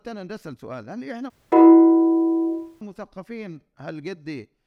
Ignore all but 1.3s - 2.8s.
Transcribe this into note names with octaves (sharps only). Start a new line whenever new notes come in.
E4 F#4 A#4 D#5 F#5 B5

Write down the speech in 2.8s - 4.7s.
مثقفين هل قد